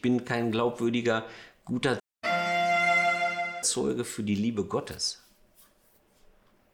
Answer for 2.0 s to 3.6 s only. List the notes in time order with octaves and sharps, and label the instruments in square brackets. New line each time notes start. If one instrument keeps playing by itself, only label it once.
[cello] F3 F5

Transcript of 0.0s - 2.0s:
bin kein glaubwürdiger, guter